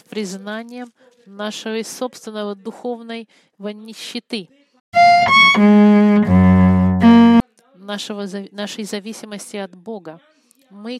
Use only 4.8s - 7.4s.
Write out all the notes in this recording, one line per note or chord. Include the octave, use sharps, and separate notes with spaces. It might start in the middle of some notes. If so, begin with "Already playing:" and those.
F5
C#6
G#3
F#2
A#3